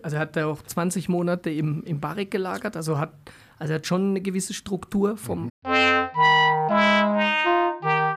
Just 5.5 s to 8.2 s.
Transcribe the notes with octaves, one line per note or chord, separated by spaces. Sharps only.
F2 C4
D#3 B5
G#3 E4
D#4
F4
D#3 G4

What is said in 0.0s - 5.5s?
Also er hat da auch 20 Monate im, im Barrik gelagert. Also hat, also er hat schon eine gewisse Struktur vom, mhm.